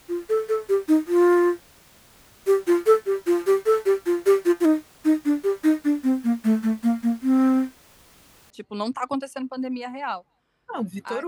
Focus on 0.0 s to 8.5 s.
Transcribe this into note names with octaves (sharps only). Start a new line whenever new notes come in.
F4
A4
A4
G4
D#4
F4
G4
F4
A4
G4
F4
G4
A4
G4
F4
G4
F4
F4
D#4
D#4
D4
G4
D#4
D4
C4
A#3
A3
A3
A#3
A#3
C4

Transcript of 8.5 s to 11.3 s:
Tipo, não tá acontecendo pandemia real. Não, o Vitor Ah.